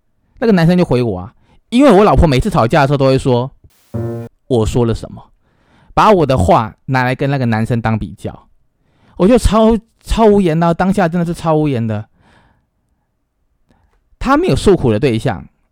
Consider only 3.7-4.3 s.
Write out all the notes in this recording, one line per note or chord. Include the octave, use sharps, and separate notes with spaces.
A#2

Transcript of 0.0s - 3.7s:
那个男生就回我啊，因为我老婆每次吵架的时候都会说